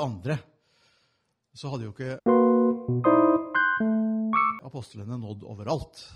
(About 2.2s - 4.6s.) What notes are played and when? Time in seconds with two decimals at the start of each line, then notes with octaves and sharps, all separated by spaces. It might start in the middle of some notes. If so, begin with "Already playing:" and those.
2.26 A#3 F#4 B4 C6
2.88 B2
3.04 D#4 E4 C5 D5 C6 D#6
3.55 C6 F#6 G6
3.80 A3
4.33 C#6 D6 E6 C#7